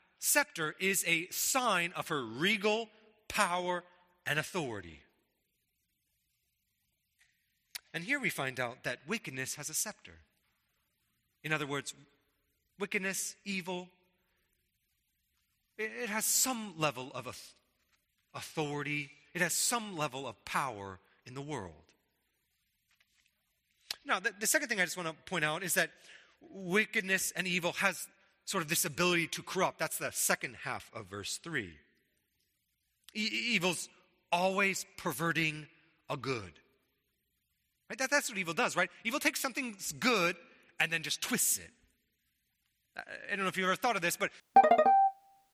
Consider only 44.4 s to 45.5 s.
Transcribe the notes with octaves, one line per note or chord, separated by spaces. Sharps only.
G5
D#5
F5
D#5
G5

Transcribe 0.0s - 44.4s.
scepter is a sign of her regal power and authority. And here we find out that wickedness has a scepter. In other words, wickedness, evil, it has some level of authority, it has some level of power in the world. Now, the, the second thing I just want to point out is that wickedness and evil has sort of this ability to corrupt. That's the second half of verse 3. E- evil's always perverting a good. Right? That, that's what evil does, right? Evil takes something good and then just twists it. I don't know if you've ever thought of this, but,